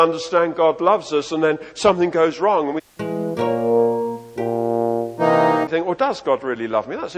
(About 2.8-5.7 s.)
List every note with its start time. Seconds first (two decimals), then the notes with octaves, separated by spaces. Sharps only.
2.99 E3 G#3
3.37 A#2 A#3 A#4 C#5
4.38 A#2 G4
5.19 C3 E3 A#3 D#4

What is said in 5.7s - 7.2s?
think, well, does God really love me? That's